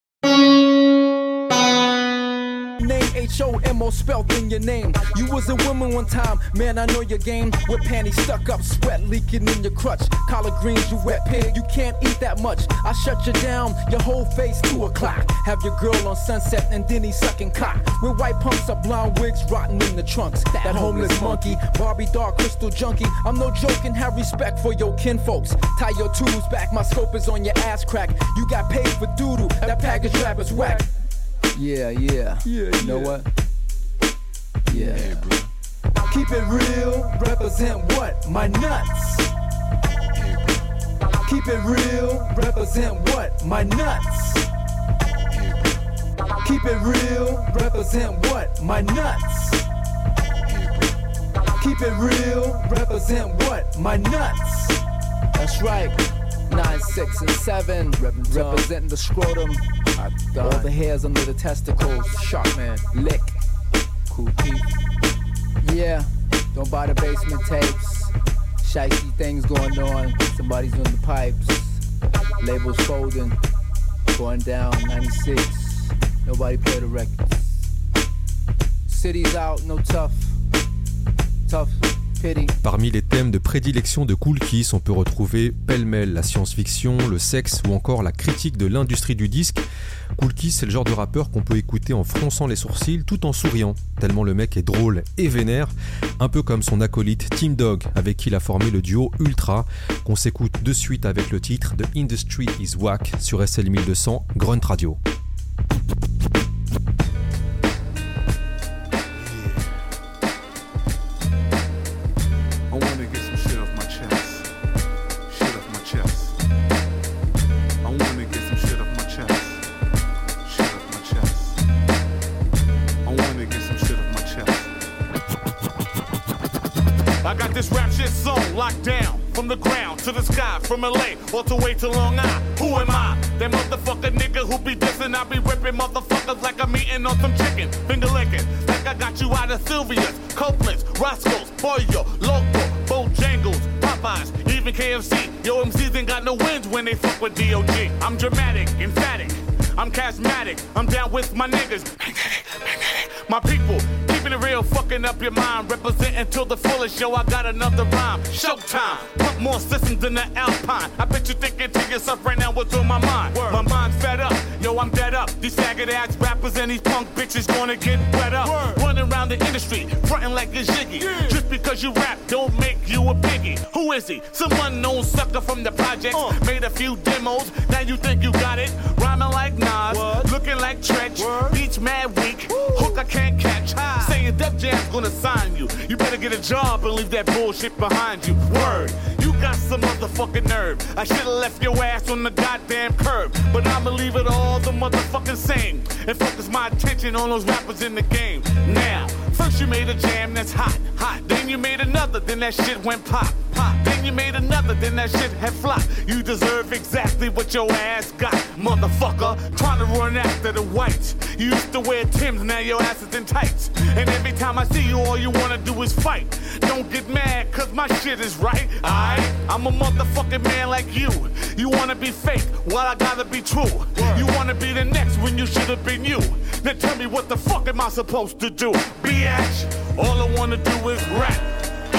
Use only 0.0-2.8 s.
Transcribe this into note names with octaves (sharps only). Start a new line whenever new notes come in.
C#4
B3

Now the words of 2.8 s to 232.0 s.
name H-O-M-O spelled in your name. You was a woman one time, man, I know your game. With panties stuck up, sweat leaking in your crutch. Collard greens, you wet pig, you can't eat that much. I shut you down, your whole face two o'clock. Have your girl on sunset and then he sucking cock. With white pumps of blonde wigs rotting in the trunks. That, homeless monkey, Barbie doll, crystal junkie. I'm no joking, have respect for your kinfolks. Tie your tools back, my scope is on your ass crack. You got paid for doodle, that package rap is whack. Yeah, yeah. Yeah, you know what? Yeah. Bro. Keep it real, represent what? My nuts. Keep it real, represent what? My nuts. Keep it real, represent what? My nuts. Keep it real, represent what? My nuts. That's right. Nine, six, and seven, representing the scrotum. All the hairs under the testicles. Sharp man, lick. Cool Pete. Yeah, don't buy the basement tapes. Shicey things going on. Somebody's on the pipes. Labels folding. Going down, 96. Nobody play the. Parmi les thèmes de prédilection de Cool Kiss, on peut retrouver pêle-mêle la science-fiction, le sexe ou encore la critique de l'industrie du disque. Cool Kiss, c'est le genre de rappeur qu'on peut écouter en fronçant les sourcils tout en souriant, tellement le mec est drôle et vénère, un peu comme son acolyte Team Dog, avec qui il a formé le duo Ultra, qu'on s'écoute de suite avec le titre The Industry is Whack sur SL 1200 Grunt Radio. I wanna get some shit off my chest. Shit off my chest. I wanna get some shit off my chest. Shit off my chest. I wanna get some shit off my chest. I got this rap shit song locked down. From the ground to the sky, from LA all the way to Long Island. Who am I? That motherfucker nigga who be dissing. I be ripping motherfuckers like I'm eating on some chicken. Finger licking. Like I got you out of Sylvia's, Copeland's, Roscoe's, Pollo, Loco, Bojangles, Popeyes, even KFC. Yo, MCs ain't got no wins when they fuck with DOG. I'm dramatic, emphatic. I'm charismatic. I'm down with my niggas. My people, fucking up your mind. Representing till the fullest, yo, I got another rhyme. Showtime, pump more systems than the Alpine. I bet you thinking to yourself right now what's on my mind. My mind's fed up, yo, I'm dead up. These faggot ass rappers and these punk bitches gonna get wet up. Running around the industry, fronting like a jiggy. Just because you rap, don't make you a piggy. Who is he? Some unknown sucker from the projects. Made a few demos, now you think you got it. Rhyming like Nas, looking like Treach. Beach mad weak, hook I can't catch. Saying Def Jam's gonna sign you. You better get a job and leave that bullshit behind you. Word, you got some motherfucking nerve. I should've left your ass on the goddamn curb. But I'ma leave it all the motherfucking same. And focus my attention on those rappers in the game. Now, first you made a jam that's hot, hot. Then you made another, then that shit went pop, pop. Then you made another, then that shit had flopped. You deserve exactly what your ass got, motherfucker. Trying to run after the whites. You used to wear Tim's, now your ass is in tights. And every time I see you, all you wanna do is fight. Don't get mad, cause my shit is right, alright? I'm a motherfucking man like you. You wanna be fake, well, I gotta be true. You wanna be the next when you should've been you. Now tell me what the fuck am I supposed to do? Bitch, all I wanna do is rap.